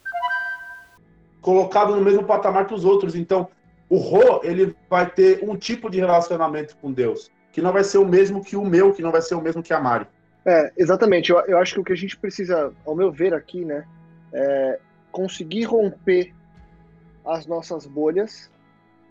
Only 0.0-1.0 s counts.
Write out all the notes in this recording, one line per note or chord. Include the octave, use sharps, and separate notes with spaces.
G6
F5
B5
G6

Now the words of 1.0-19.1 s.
colocado no mesmo patamar que os outros. Então, o Rô, ele vai ter um tipo de relacionamento com Deus, que não vai ser o mesmo que o meu, que não vai ser o mesmo que a Mari. É, exatamente. Eu, eu acho que o que a gente precisa, ao meu ver aqui, né, é conseguir romper as nossas bolhas,